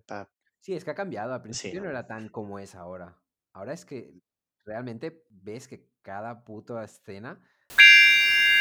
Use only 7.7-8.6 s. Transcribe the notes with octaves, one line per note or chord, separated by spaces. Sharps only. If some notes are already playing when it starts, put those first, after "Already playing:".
G6 G#6 C7 D7 F7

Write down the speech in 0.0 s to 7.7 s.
Pa- Sí, es que ha cambiado. Al Sí, principio ¿no? no era tan como es ahora. Ahora es que realmente ves que cada puta escena